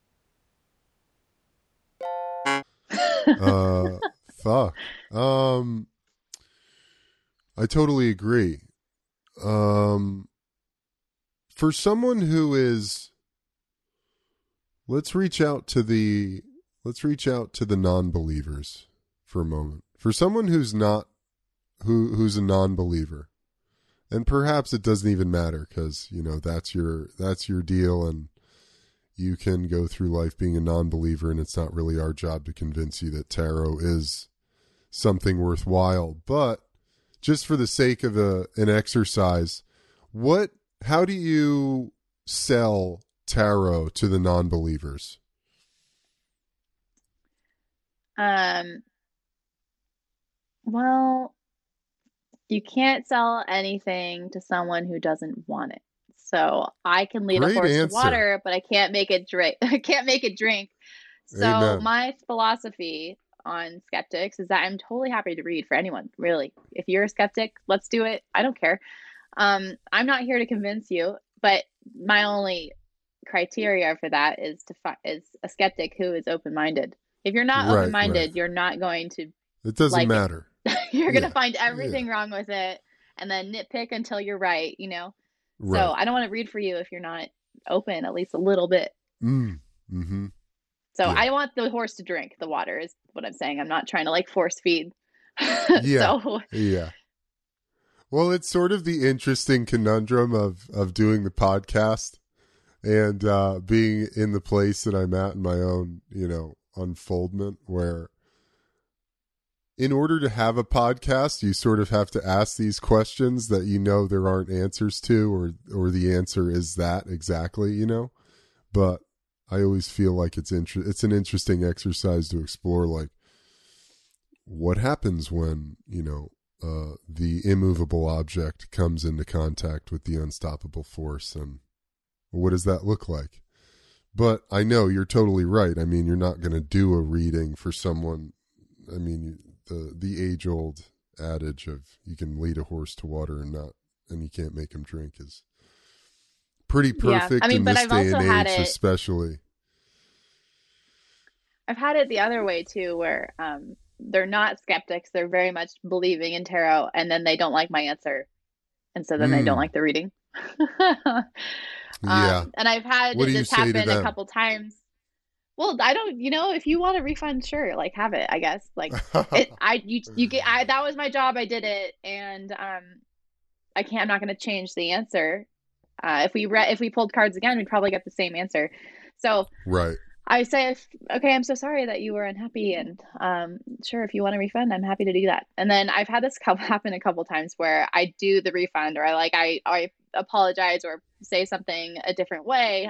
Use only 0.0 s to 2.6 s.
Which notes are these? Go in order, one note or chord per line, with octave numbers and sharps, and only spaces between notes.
C5 F5 A5
C#3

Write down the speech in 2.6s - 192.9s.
uh fuck um i totally agree um for someone who is let's reach out to the let's reach out to the non-believers for a moment for someone who's not who who's a non-believer. And perhaps it doesn't even matter because you know that's your that's your deal and you can go through life being a non-believer and it's not really our job to convince you that tarot is something worthwhile. But just for the sake of a an exercise what how do you sell tarot to the non-believers? Um, well, you can't sell anything to someone who doesn't want it. So I can lead Great a horse answer. to water, but I can't make it drink. I can't make it drink. So Amen. my philosophy on skeptics is that I'm totally happy to read for anyone, really. If you're a skeptic, let's do it. I don't care. Um, I'm not here to convince you, but my only criteria for that is to fi- is a skeptic who is open-minded. If you're not Right, open-minded, right. you're not going to it doesn't Like it. you're going to Yeah, find everything wrong with it and then nitpick until you're right, you know. right So I don't want to read for you if you're not open at least a little bit. mm, mm-hmm So Yeah. I want the horse to drink the water is what I'm saying. I'm not trying to like force feed. Yeah. so Yeah. Well, it's sort of the interesting conundrum of of doing the podcast and uh being in the place that I'm at in my own, you know, unfoldment where in order to have a podcast, you sort of have to ask these questions that you know there aren't answers to or or the answer is that exactly, you know. But I always feel like it's inter- it's an interesting exercise to explore like what happens when you know uh, the immovable object comes into contact with the unstoppable force and what does that look like but i know you're totally right i mean you're not going to do a reading for someone i mean the the age old adage of you can lead a horse to water and not and you can't make him drink is pretty Yeah, perfect I mean, in but this I've day and had age it- especially I've had it the other way too, where um, they're not skeptics. They're very much believing in tarot, and then they don't like my answer, and so then they don't Mm. like the reading. yeah Um, and I've had this happen a couple times. Well, I don't, you know, if you want a refund, sure, like have it. I guess, like it, I, you, you get, I, that was my job. I did it, and um, I can't. I'm not going to change the answer. Uh, if we read, if we pulled cards again, we'd probably get the same answer. So right I say, if, okay, I'm so sorry that you were unhappy, and um, sure, if you want a refund, I'm happy to do that. And then I've had this couple happen a couple times where I do the refund, or I like I I apologize or say something a different way.